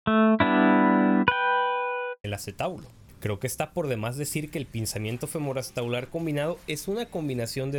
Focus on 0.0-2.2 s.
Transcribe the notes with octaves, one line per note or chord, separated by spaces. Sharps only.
A3
G3 B3 D4 E4
B4 G5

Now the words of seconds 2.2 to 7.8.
el acetábulo. Creo que está por demás decir que el pinzamiento femoroacetabular combinado es una combinación de